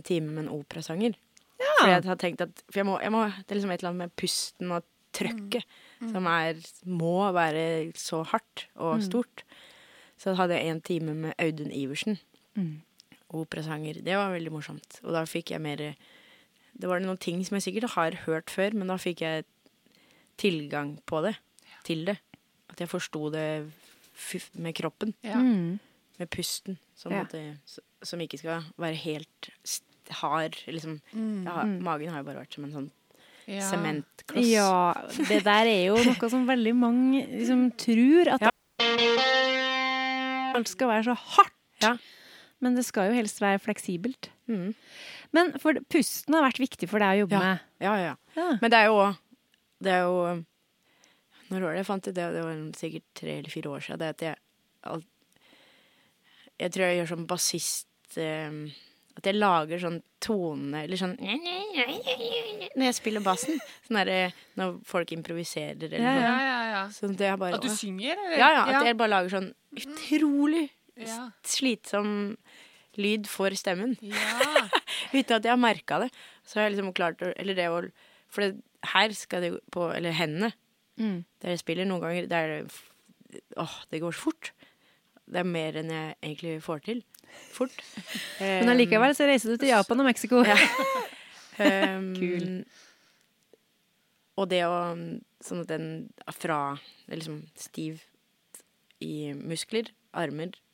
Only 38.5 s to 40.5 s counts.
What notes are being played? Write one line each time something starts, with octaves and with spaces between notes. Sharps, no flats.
A#3
A#3
C4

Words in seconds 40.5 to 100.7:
alt skal være så hardt. Ja. Men det skal jo helst være fleksibelt. Mm. Men for pusten har vært viktig for deg å jobbe Ja. med. Ja, ja. Ja. Men det er jo Det er jo Når var det jeg fant ut det? Det var sikkert tre eller fire år siden. Det at jeg alt, Jeg tror jeg gjør sånn bassist eh, At jeg lager sånn tone Eller sånn Når jeg spiller bassen. Sånn derre når folk improviserer eller noe. ja, ja, ja. Sånn at bare At du synger, eller? Ja, ja. At jeg bare lager sånn utrolig ja. slitsom lyd for stemmen. ja. Uten at jeg har merka det. Så har jeg liksom klart å Eller det å For det, her skal det på Eller hendene. Mm. Der jeg spiller noen ganger, der Åh, det går så fort. Det er mer enn jeg egentlig får til. Fort. Men allikevel så reiser du til Japan og Mexico. Um, Kul. Og det å Sånn at den fra liksom stiv i muskler, armer,